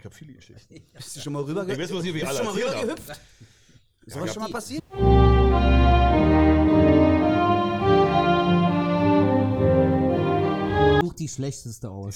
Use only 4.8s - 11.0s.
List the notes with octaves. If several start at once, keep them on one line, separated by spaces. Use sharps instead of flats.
C2 A#2 F3 G4
C2 A#2 G3 F4
D#2 D#3 G3 D#4
F2 D3 G3 D#4
G#2 G3 F4
D#2 D3 F3 G4
F4
G2 F3
D4
G#2 G3
C4
F2 D#3 G3
G2 D#3 G3 F4
G4
D#2 D3 G#4